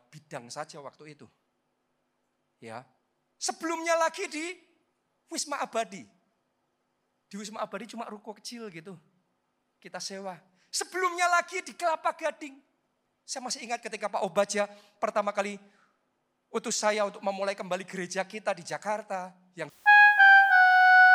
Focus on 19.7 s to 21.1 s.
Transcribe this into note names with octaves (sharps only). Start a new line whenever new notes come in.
G#5
G5
F#5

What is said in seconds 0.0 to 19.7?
bidang saja waktu itu. Ya. Sebelumnya lagi di Wisma Abadi. Di Wisma Abadi cuma ruko kecil gitu. Kita sewa. Sebelumnya lagi di Kelapa Gading. Saya masih ingat ketika Pak Obaja pertama kali utus saya untuk memulai kembali gereja kita di Jakarta yang